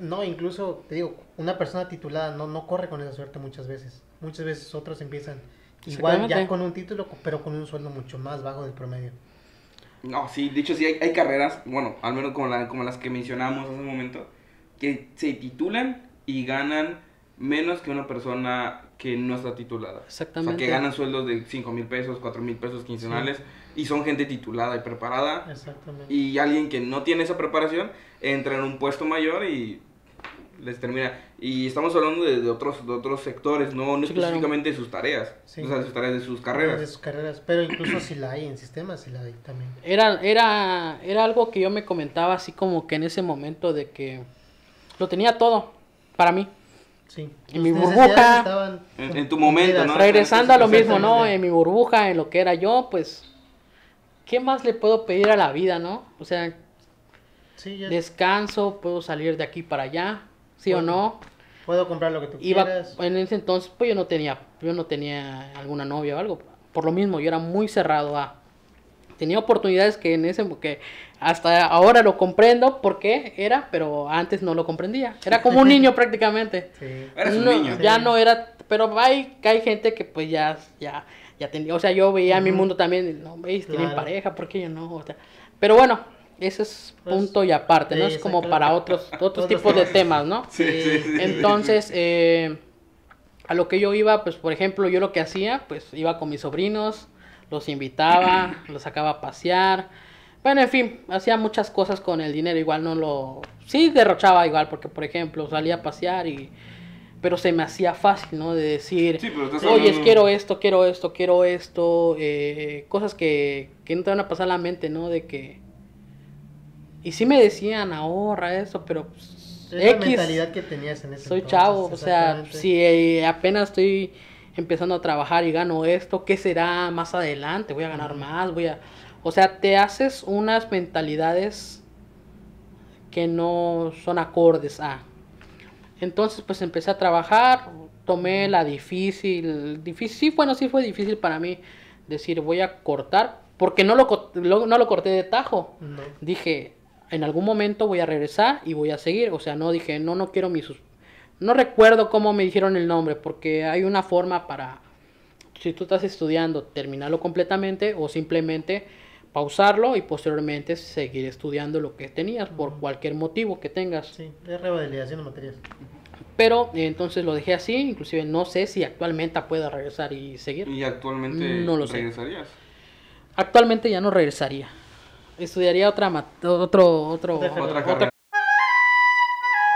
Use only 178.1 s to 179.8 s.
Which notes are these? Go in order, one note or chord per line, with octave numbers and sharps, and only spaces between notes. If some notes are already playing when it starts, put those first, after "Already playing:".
G#5
G5
G#5
C6
B5
B5
G#5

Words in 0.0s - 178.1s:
No, incluso, te digo, una persona titulada no, no corre con esa suerte muchas veces. Muchas veces otros empiezan igual ya con un título, pero con un sueldo mucho más bajo del promedio. No, sí, de hecho sí hay, hay carreras, bueno, al menos como, la- como las que mencionamos hace un momento, que se titulan y ganan menos que una persona que no está titulada. Exactamente. O sea, que ganan sueldos de 5 mil pesos, 4 mil pesos quincenales y son gente titulada y preparada. Exactamente. Y alguien que no tiene esa preparación entra en un puesto mayor y les termina. Y estamos hablando de, de otros, de otros sectores, no, no Sí, claro. específicamente de sus tareas, Sí. o sea, de sus tareas, de sus De carreras. sus carreras, pero incluso si la hay en sistemas, si la hay también. Era, era, era algo que yo me comentaba así como que en ese momento de que lo tenía todo para mí. Sí. En mi burbuja. En- en tu momento. Regresando a lo mismo, ¿no? En mi burbuja, en lo que era yo, pues, ¿qué más le puedo pedir a la vida, no? O sea, Sí, ya descanso, puedo salir de aquí para allá, ¿sí o no? puedo comprar lo que tú Iba, quieras. en ese entonces, pues yo no tenía, yo no tenía alguna novia o algo. Por lo mismo, yo era muy cerrado a. Tenía oportunidades que en ese, que hasta ahora lo comprendo por qué era, pero antes no lo comprendía. Era como un niño prácticamente. Sí. Eres un No, niño. Ya Sí. no era, pero hay, hay gente que pues ya, ya, ya tenía, o sea, yo veía mi Ujú. mundo también, no, veis, tienen Claro. pareja, ¿por qué yo no? O sea, pero bueno, ese es Pues, punto y aparte, ¿no? sí, Es como para otros, otros Otros tipos de temas. ¿no? Sí, sí, sí. Entonces, eh, a lo que yo iba, pues por ejemplo, yo lo que hacía, pues iba con mis sobrinos, los invitaba, los sacaba a pasear. Bueno, en fin, hacía muchas cosas con el dinero, igual no lo... Sí, derrochaba igual, porque por ejemplo salía a pasear y... Pero se me hacía fácil, ¿no? De decir, Sí, oye, hablando- quiero esto, quiero esto, quiero esto, eh, cosas que, que no te van a pasar a la mente, ¿no? De que... Y sí me decían, ahorra eso, pero... pues, Es la mentalidad que tenías en ese soy entonces, chavo, o sea, si eh, apenas estoy empezando a trabajar y gano esto, ¿qué será más adelante? Voy a ganar más, voy a... O sea, te haces unas mentalidades que no son acordes a. Entonces, pues empecé a trabajar, tomé la difícil, difícil, sí, bueno, sí fue difícil para mí decir voy a cortar, porque no lo- no lo corté de tajo No. dije, en algún momento voy a regresar y voy a seguir. O sea, no dije, no, no quiero mi sus... No recuerdo cómo me dijeron el nombre, porque hay una forma para, si tú estás estudiando, terminarlo completamente o simplemente pausarlo y posteriormente seguir estudiando lo que tenías por cualquier motivo que tengas. Sí, es revalidación de materias. Pero eh, entonces lo dejé así, inclusive no sé si actualmente pueda regresar y seguir. Y actualmente No lo sé. regresarías. Actualmente ya no regresaría. Estudiaría otra ma- otro, otro, Otra otra, carrera.